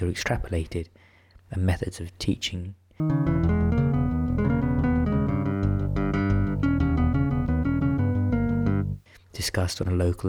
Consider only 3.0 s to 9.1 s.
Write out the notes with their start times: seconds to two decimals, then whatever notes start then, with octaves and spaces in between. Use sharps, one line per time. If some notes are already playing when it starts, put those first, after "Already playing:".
Already playing: D#3
3.10 C#3
3.27 E1 E3
3.43 E2
3.49 G#3
3.60 E1
3.72 A#3
3.78 C#3
3.93 E1 B3
4.11 D#2
4.28 E1
4.38 G#3
4.45 C#3
4.50 A#3
4.61 E1 B3
4.79 D#2
4.84 B3
4.96 E1
5.06 G#3
5.12 C#3
5.28 G2
5.45 G2
5.63 G1
5.79 G1
5.96 G2
6.14 G2
6.30 G1
6.47 G1
6.63 E1 C#4
6.80 D#2 C#4
6.97 E1 B3
7.14 C#3 C#4
7.31 E1 B3
7.48 D#2 B3
7.65 E1 C#4
7.81 C#3 C#4
7.98 G2 B3
8.15 G2
8.32 G1 A#3
8.49 G1
8.66 G2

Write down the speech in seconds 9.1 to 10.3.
discussed on a local